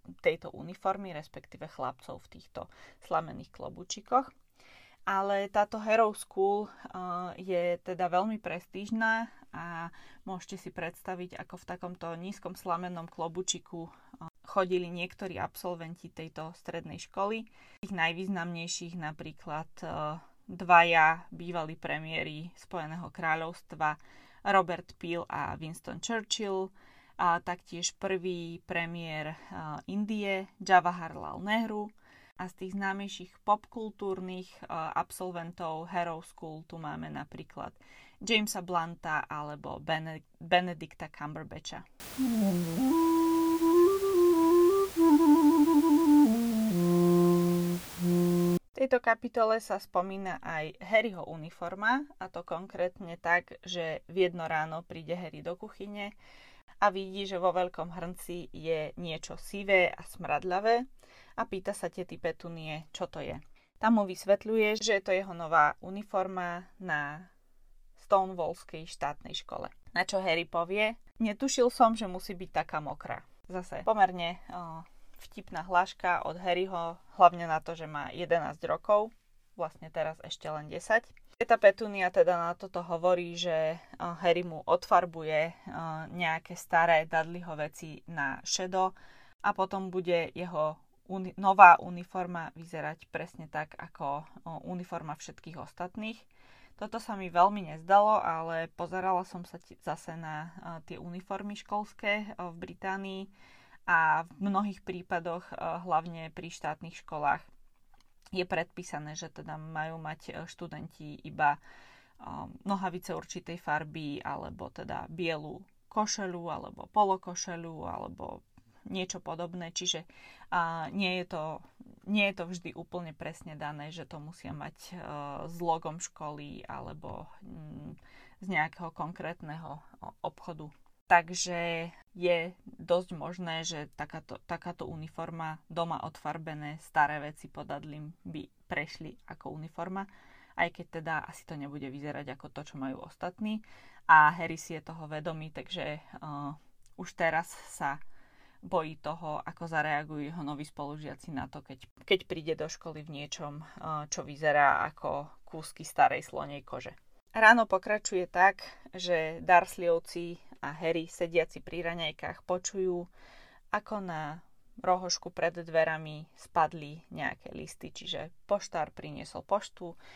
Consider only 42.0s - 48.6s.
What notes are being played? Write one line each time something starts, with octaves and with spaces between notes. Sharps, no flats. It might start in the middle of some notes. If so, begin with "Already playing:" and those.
C4
A#3
A3
G3
F3
E3
C4
E4
E4
F4
G4
G4
F4
E4
F4
G4
E4
D4
E4
D4
E4
D4
E4
D4
E4
D4
E4
D4
E4
D4
A3
A#3
A3
F3
F3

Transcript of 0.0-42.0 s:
tejto uniformy, respektíve chlapcov v týchto slamených klobúčikoch. Ale táto Hero School uh, je teda veľmi prestížna a môžete si predstaviť, ako v takomto nízkom slamennom klobučiku uh, chodili niektorí absolventi tejto strednej školy. Tých najvýznamnejších napríklad uh, dvaja bývalí premiéry Spojeného kráľovstva Robert Peel a Winston Churchill, a taktiež prvý premiér Indie Jawaharlal Nehru, a z tých známejších popkultúrnych uh, absolventov Harrow School tu máme napríklad Jamesa Blunta alebo Bene- Benedicta Cumberbatcha.